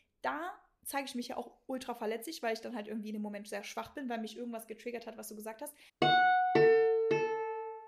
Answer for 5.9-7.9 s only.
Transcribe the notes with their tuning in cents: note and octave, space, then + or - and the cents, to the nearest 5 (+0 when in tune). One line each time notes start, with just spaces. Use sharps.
F#5 -10
A4 +35
A4 -10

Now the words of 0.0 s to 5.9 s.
da zeige ich mich ja auch ultra verletzlich, weil ich dann halt irgendwie in dem Moment sehr schwach bin, weil mich irgendwas getriggert hat, was du gesagt hast.